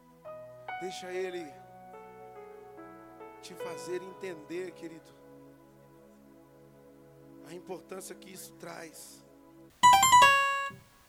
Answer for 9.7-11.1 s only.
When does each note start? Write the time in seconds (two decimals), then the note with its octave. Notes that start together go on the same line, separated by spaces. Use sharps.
9.83 B5
9.93 G5
10.03 C6
10.12 B5
10.22 C#5